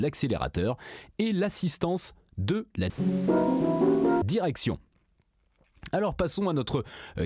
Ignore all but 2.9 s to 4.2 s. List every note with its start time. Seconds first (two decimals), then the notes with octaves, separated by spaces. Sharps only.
2.98 C#3 F#3 G3
3.28 A#3 D#4 E4 F#4 A#4 B4
3.47 C4
3.60 E3 D4 E4 F#4
3.81 A#3 C#4 F#4 G4
4.01 A#3 C#4 F4 A#4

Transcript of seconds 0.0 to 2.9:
l'accélérateur et l'assistance de la